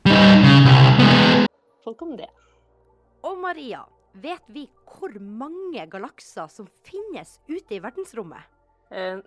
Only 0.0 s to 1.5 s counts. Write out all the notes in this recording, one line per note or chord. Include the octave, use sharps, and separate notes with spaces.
G3 D#4
C#3
C2
G#3 B3